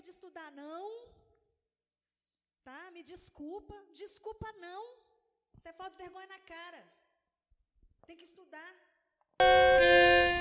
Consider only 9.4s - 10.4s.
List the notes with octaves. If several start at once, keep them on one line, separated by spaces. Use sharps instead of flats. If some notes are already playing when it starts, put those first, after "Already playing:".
Already playing: F#4 C5
F4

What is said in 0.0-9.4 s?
de estudar, não. Tá? Me desculpa. Desculpa, não. Você falta de vergonha na cara. Tem que estudar.